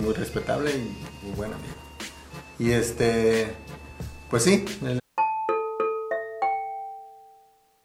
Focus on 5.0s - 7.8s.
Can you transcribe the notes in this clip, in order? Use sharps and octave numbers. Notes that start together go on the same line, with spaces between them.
A5
A4
A4
E5
G5